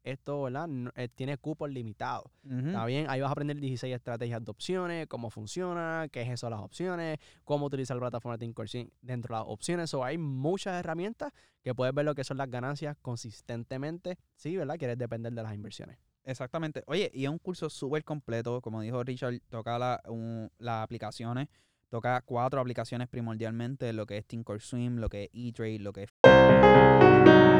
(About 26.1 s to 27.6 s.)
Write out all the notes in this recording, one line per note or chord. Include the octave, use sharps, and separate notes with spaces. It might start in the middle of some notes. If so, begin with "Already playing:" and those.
C2 C5
C2
G#4
C2
G#2 F#4
F#3 D#4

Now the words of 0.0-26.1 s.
Esto, ¿verdad? Eh, tiene cupos limitados. ¿Está bien? Ahí vas a aprender 16 estrategias de opciones, cómo funciona, qué es eso de las opciones, cómo utilizar la plataforma dentro de las opciones. O hay muchas herramientas que puedes ver lo que son las ganancias consistentemente. Sí, ¿verdad? Quieres depender de las inversiones. Exactamente. Oye, y es un curso súper completo. Como dijo Richard, toca las aplicaciones. Toca cuatro aplicaciones primordialmente, lo que es Thinkorswim, lo que es eTrade, lo que es